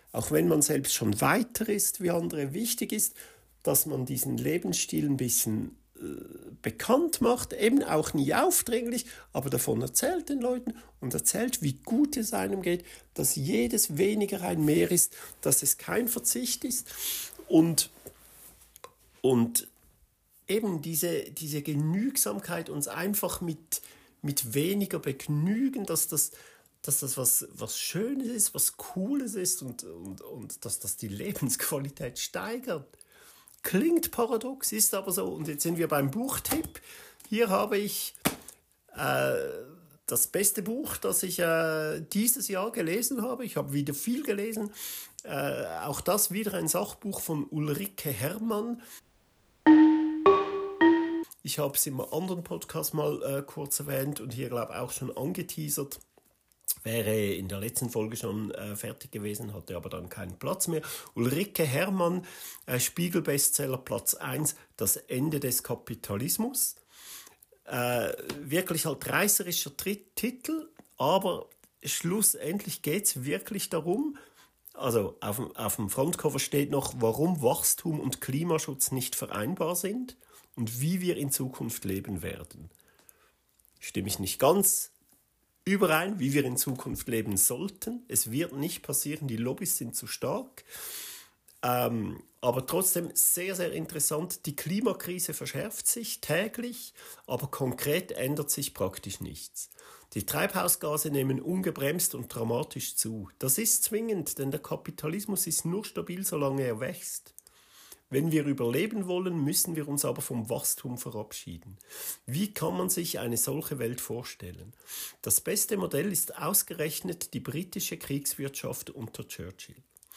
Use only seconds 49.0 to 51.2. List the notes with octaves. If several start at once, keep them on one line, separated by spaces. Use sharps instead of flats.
D#4
G4
E4